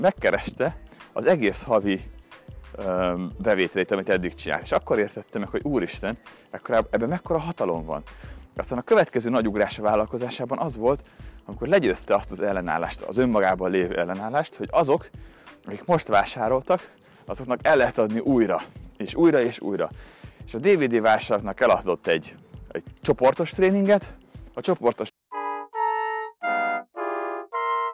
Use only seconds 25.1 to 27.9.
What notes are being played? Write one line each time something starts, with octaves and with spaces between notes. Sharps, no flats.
D4 G#4 A#4 B5
A4 A5 A#5
G3 G#3 B3 D#4 F5
E4 F4 G4 G#4 D5
A#4 E5 C6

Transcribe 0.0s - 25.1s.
megkereste az egész havi bevételét, amit eddig csinált. És akkor értettem meg, hogy úristen, ebben mekkora hatalom van. Aztán a következő nagy ugrás a vállalkozásában az volt, amikor legyőzte azt az ellenállást, az önmagában lévő ellenállást, hogy azok, akik most vásároltak, azoknak el lehet adni újra, és újra és újra. És a DVD vásároknak eladott egy, egy csoportos tréninget, a csoportos